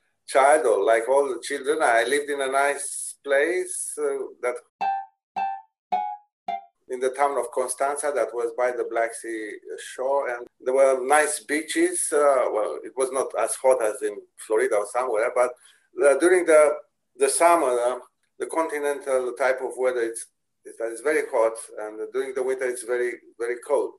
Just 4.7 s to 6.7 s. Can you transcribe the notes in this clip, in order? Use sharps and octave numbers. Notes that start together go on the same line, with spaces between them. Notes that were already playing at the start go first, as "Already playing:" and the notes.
G5 A5
G5 A5
F#5 G#5
F5 G5